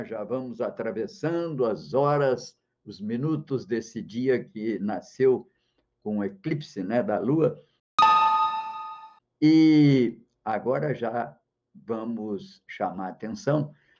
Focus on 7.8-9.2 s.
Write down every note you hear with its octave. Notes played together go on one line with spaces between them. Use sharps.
A5 D#6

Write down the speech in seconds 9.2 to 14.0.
E agora já vamos chamar atenção